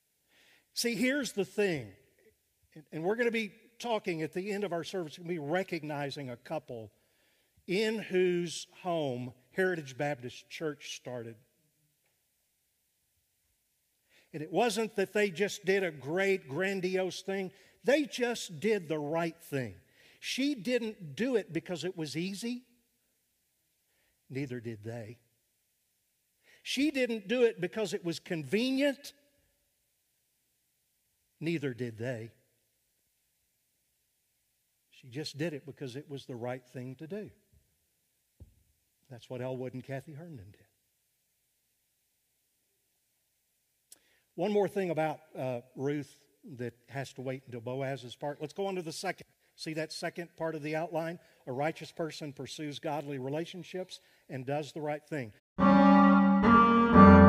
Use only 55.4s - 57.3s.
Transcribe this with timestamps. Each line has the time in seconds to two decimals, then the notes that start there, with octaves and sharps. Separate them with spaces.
55.58 G3 C#4
56.43 A#3
56.92 F2 G3